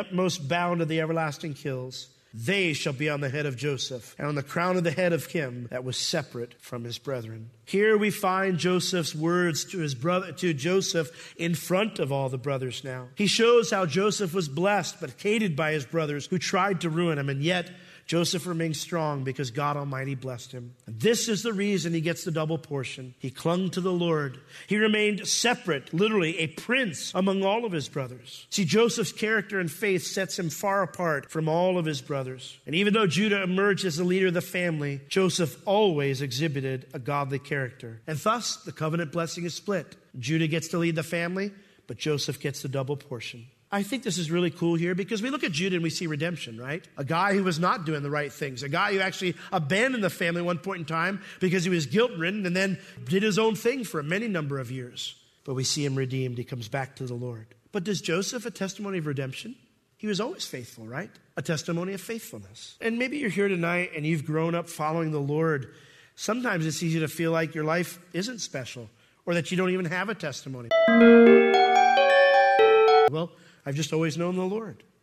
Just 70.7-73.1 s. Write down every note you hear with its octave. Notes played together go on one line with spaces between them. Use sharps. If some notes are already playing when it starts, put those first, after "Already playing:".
E5
A#3
A#4
G4
F#5
G5
C#5
A6
G5
A4
F#5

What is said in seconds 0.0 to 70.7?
utmost bound of the everlasting hills. They shall be on the head of Joseph, and on the crown of the head of him that was separate from his brethren. Here we find Joseph's words to his brother, to Joseph in front of all the brothers now. He shows how Joseph was blessed, but hated by his brothers who tried to ruin him, and yet Joseph remained strong because God Almighty blessed him. This is the reason he gets the double portion. He clung to the Lord. He remained separate, literally a prince among all of his brothers. See, Joseph's character and faith sets him far apart from all of his brothers. And even though Judah emerged as the leader of the family, Joseph always exhibited a godly character. And thus, the covenant blessing is split. Judah gets to lead the family, but Joseph gets the double portion. I think this is really cool here because we look at Judah and we see redemption, right? A guy who was not doing the right things, a guy who actually abandoned the family at one point in time because he was guilt ridden and then did his own thing for a many number of years. But we see him redeemed. He comes back to the Lord. But does Joseph a testimony of redemption? He was always faithful, right? A testimony of faithfulness. And maybe you're here tonight and you've grown up following the Lord. Sometimes it's easy to feel like your life isn't special or that you don't even have a testimony.